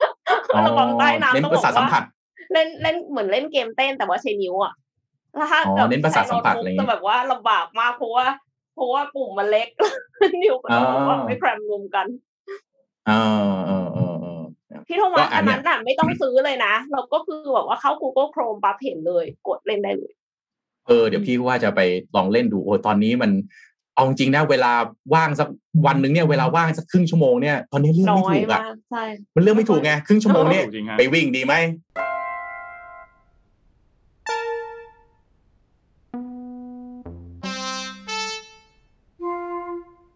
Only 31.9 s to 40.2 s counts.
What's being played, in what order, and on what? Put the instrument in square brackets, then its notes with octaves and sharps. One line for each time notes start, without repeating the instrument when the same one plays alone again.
[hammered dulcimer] E5 F5 G5 C6
[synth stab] A#4 A5
[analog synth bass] B3
F2
[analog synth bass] G3 [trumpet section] C4
[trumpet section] A4
[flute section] F4